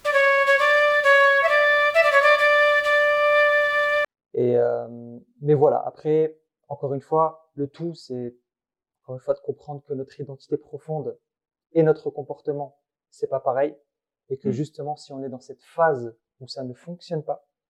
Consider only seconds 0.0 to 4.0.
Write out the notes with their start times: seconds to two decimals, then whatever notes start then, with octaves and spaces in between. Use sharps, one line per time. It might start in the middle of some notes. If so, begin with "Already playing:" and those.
0.04 D5
0.13 C#5
0.46 C#5
0.58 D5
1.03 C#5
1.43 E5
1.48 D5
1.94 E5
2.03 D5
2.12 C#5
2.22 D5
2.38 D5
2.84 D5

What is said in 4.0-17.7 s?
et euh, mais voilà après encore une fois le tout c'est encore une fois de comprendre que notre identité profonde et notre comportement c'est pas pareil et que mmh. justement si on est dans cette phase où ça ne fonctionne pas